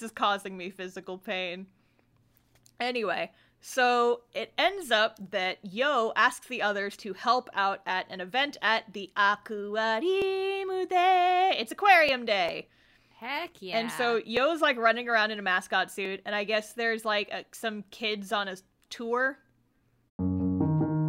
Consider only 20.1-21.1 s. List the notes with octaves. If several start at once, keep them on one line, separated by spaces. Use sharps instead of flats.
F#2
F#2
D#3
D#3